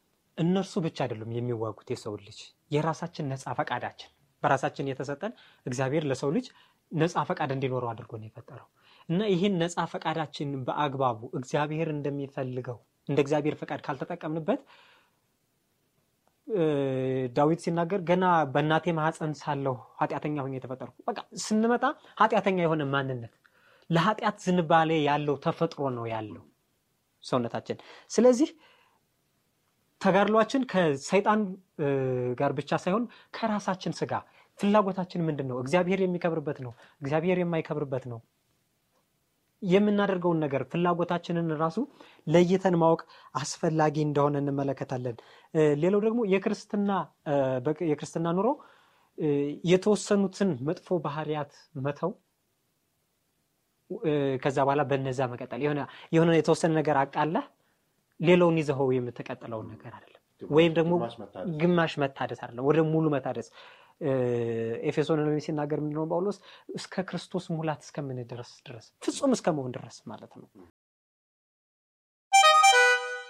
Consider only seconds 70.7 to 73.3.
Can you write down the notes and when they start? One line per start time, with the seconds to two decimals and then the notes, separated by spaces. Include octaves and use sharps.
72.34 G5
72.43 D#5
72.53 D#6
72.63 G5
72.73 B4